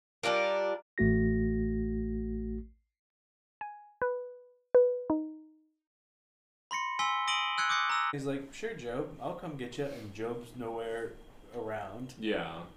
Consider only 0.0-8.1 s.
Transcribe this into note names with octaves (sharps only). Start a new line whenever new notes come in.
G3 D4 F4 A#4
A1 A3 F#4 A#6
G#5
B4
B4
D#4
B5 C6 A#6 C#7
G#5 C6 E6 B6 G7
D#6 A#6 D7 D#7 F#7 G7
E6 F#6 G#6 C#7
D6 D#6 G6 A#6 C#7
A#5 E6 A#6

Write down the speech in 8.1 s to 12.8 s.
He's like, "Sure, Job, I'll come get you." And Job's nowhere around. Yeah.